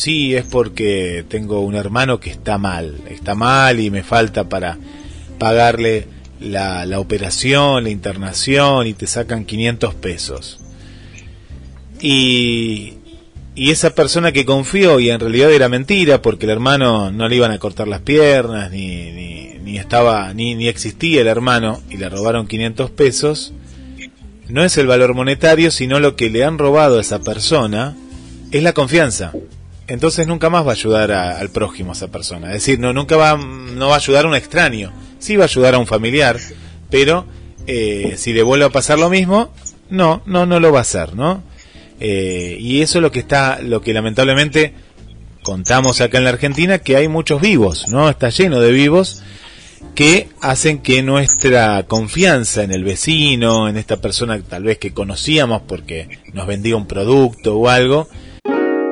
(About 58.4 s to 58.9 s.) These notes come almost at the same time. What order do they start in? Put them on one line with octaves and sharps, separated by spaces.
G#4 C#4 A#4 D#4 F#4